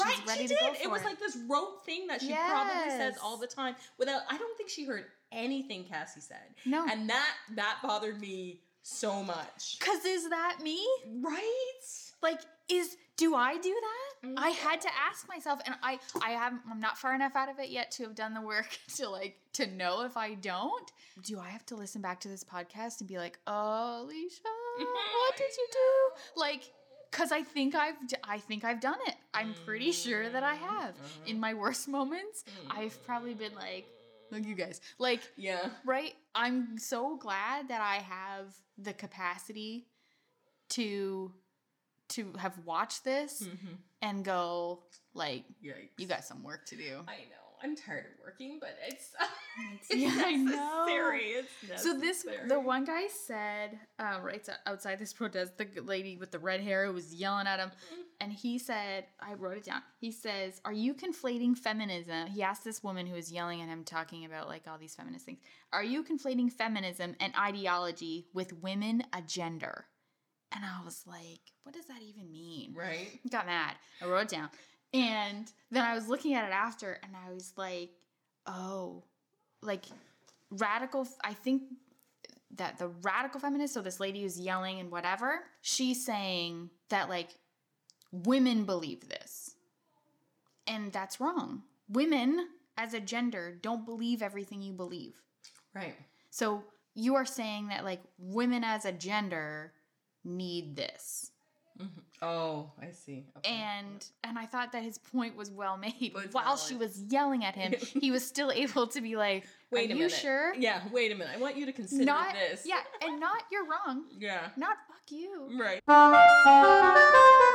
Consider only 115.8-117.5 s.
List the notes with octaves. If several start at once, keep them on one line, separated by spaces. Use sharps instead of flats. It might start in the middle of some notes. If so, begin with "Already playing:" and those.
D4
F5
F6
C#4
G4
F#4
D5
C5
B4